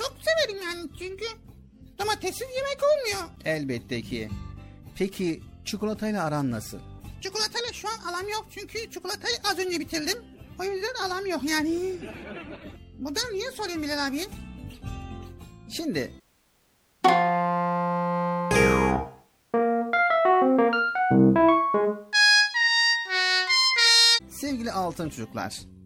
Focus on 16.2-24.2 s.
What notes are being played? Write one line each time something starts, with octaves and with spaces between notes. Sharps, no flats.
F3 F4 F#4
C2 G#4 A#4
A#3
F5
E5
F#4
C4
A#3
F6
F#5
C2
E4
C#6
G#3
G#5
A#5
F#4
C6
A#4